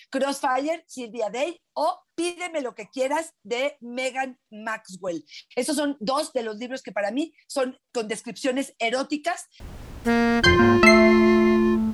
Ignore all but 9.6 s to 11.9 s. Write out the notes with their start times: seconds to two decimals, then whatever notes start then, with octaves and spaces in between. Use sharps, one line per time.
10.05 A#3
10.44 D#1 F2 F4 C6 G6
10.59 G#2 A#3
10.83 A3 E5 C7